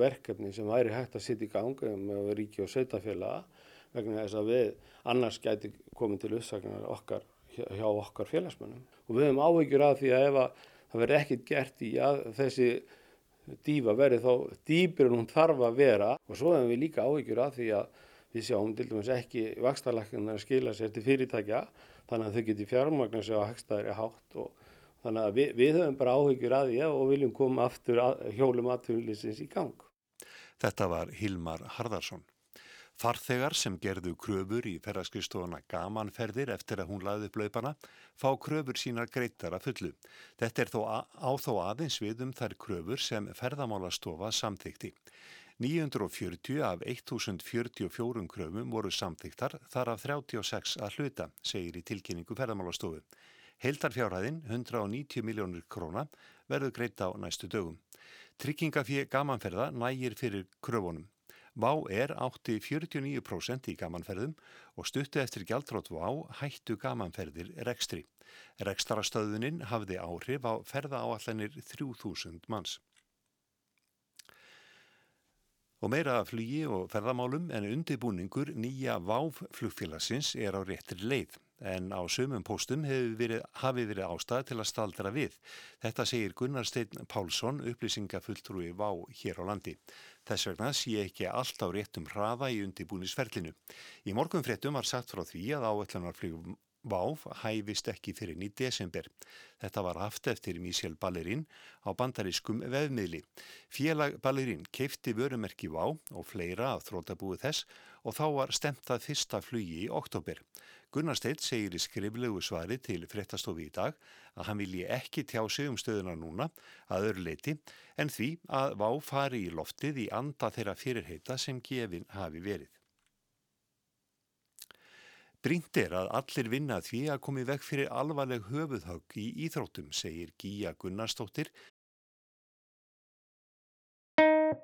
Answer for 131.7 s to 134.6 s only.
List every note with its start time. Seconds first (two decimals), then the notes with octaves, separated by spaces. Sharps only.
134.18 D#4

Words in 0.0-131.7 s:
verkefni sem væri hægt að setja í gang með ríki og sveitafélaga vegna þess að við annars gæti komið til uppsagnar okkar hjá okkar félagsmönnum. Og við höfum áhyggjur af því að ef að það verði ekkit gert í að þessi dýfa verði þá dýpir hún þarf að vera. Og svo hefum við líka áhyggjur af því að við sjáum til dæmis ekki vakstarlæknar að skila sér til fyrirtækja þannig að þau geti fjármagnar sér á hegstaðri hátt og Þannig að við, við höfum bara áhyggjur að því og viljum koma aftur að, hjólum aðtunlýsins í gang. Þetta var Hilmar Harðarsson. Farþegar sem gerðu kröfur í ferðarskristóna gamanferðir eftir að hún laði upp laupana fá kröfur sínar greitar að fullu. Þetta er þó á þó aðeins við um þær kröfur sem ferðamálastofa samþykti. 940 af 1044 kröfum voru samþyktar þar af 36 að hluta, segir í tilkynningu ferðamálastofu. Heildarfjárhæðin, 190 miljónir króna, verður greita á næstu dögum. Tryggingafíð gamanferða nægir fyrir kröfunum. Vá er átti 49% í gamanferðum og stuttu eftir gjaldrótt Vá hættu gamanferðir rekstri. Rekstarastöðunin hafði áhrif á ferða áallanir 3000 manns. Og meira af flugi og ferðamálum en undibúningur nýja Váf flugfélagsins er á réttir leið en á sömum póstum verið, hafi verið ástæð til að staldra við. Þetta segir Gunnar Steinn Pálsson, upplýsingafulltrúi Vá hér á landi. Þess vegna sé ekki allt á réttum hraða í undibúnisferlinu. Í morgun fréttum var sagt frá því að áætlanarflugum Váf hæfist ekki fyrir nýtt desember. Þetta var haft eftir Mísjál Ballerín á bandarískum vefmiðli. Félag Ballerín keifti vörumerki Vá og fleira af þrótabúið þess og þá var stemtað fyrsta flugi í oktober. Gunnar Steitt segir í skriflegu svari til fréttastofi í dag að hann vilji ekki tjá sig um stöðuna núna að öru leiti en því að Vá fari í loftið í anda þeirra fyrirheita sem gefin hafi verið. Brínt er að allir vinna því að komi vekk fyrir alvarleg höfuðhögg í íþróttum, segir Gíja Gunnarsdóttir,